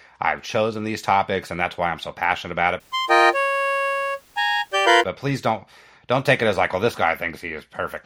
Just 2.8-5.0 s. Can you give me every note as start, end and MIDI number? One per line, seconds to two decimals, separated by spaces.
2.93 3.05 84
3.10 3.29 65
3.10 3.29 70
3.10 3.29 75
3.10 3.29 79
3.34 4.14 73
4.37 4.61 80
4.37 4.61 82
4.73 4.85 67
4.73 4.85 74
4.73 4.85 91
4.86 5.00 65
4.86 5.00 70
4.86 5.00 71
4.86 5.00 77
4.86 5.00 83
4.86 5.00 91